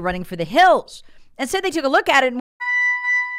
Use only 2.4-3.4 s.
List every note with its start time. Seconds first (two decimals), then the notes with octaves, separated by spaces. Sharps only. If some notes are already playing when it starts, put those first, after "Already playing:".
2.61 B5
3.04 B5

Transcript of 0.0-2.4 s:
running for the hills. And so they took a look at it and